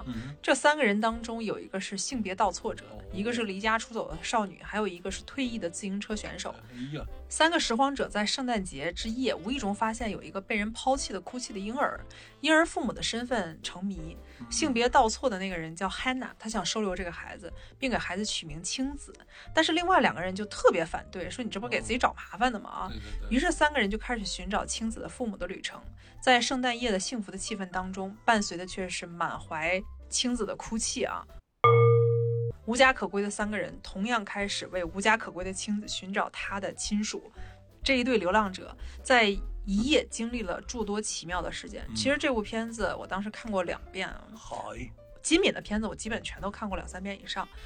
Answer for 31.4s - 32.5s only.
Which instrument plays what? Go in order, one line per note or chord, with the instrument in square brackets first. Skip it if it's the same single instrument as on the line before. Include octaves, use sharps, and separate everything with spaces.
[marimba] A#2